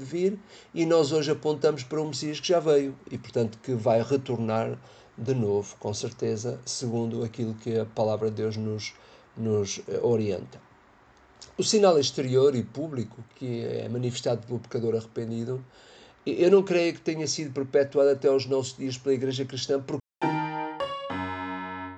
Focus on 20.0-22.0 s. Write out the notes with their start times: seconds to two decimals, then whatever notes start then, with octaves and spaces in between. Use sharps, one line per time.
20.22 D#3 A#4 G5 A5
20.80 C#5
21.10 F#2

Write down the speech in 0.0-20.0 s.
vir e nós hoje apontamos para um Messias que já veio e, portanto, que vai retornar de novo, com certeza, segundo aquilo que a palavra de Deus nos, nos orienta. O sinal exterior e público que é manifestado pelo pecador arrependido, eu não creio que tenha sido perpetuado até aos nossos dias pela Igreja Cristã por